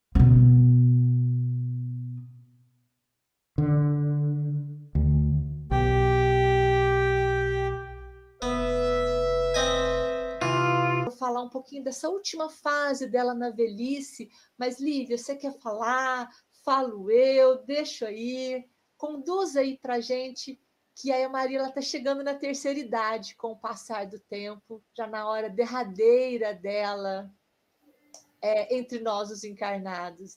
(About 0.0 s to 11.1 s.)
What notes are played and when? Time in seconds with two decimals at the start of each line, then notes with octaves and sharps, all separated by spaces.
0.15 B2 B3
3.58 D3
4.95 D2
5.71 B1 G4 G5
8.42 F1 B3 B4 E5
9.54 C4 D#5 G#5
10.42 C3 E3 F4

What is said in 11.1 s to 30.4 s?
eu falar um pouquinho dessa última fase dela na velhice, mas Lívia, você quer falar? Falo eu, deixo aí, conduz aí para gente que a Maria está chegando na terceira idade com o passar do tempo, já na hora derradeira dela é, entre nós os encarnados,